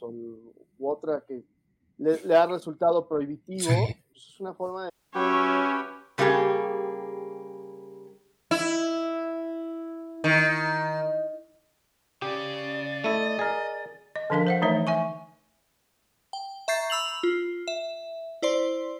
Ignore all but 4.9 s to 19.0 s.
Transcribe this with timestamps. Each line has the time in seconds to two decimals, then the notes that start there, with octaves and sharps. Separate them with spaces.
5.15 F#3 C#4 G4 B4 C#5 E5 G5
6.18 C#3 G3 A#3 D#4 G4 G#4
8.51 E4
10.24 D#3
12.22 C#3 G4 D5
13.04 A3 E4 D#5
13.39 G#4 A#4
14.16 D#5
14.30 D3 F3 D4 A#4 F5
14.47 C5 F5 F#5
14.62 E3 A3 D#4 C#5 E5
14.87 E5 G#5 C#6
16.33 G5
16.68 E5 A#5 C#6 G6 A6 C7
16.90 B5 E6 F7 F#7
17.23 F4
17.68 E5
18.42 E4 C5 D5 C6